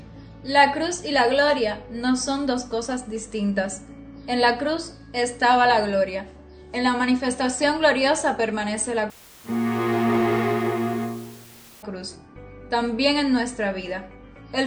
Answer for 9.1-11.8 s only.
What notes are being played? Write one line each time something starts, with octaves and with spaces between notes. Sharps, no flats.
A#2 A#3 F4 F#4 G#4